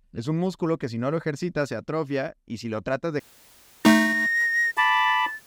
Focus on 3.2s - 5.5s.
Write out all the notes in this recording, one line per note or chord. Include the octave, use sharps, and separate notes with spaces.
A3 D#4 A#6
A5 B5 D6 A6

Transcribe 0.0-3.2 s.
Es un músculo que si no lo ejercitas se atrofia y si lo tratas de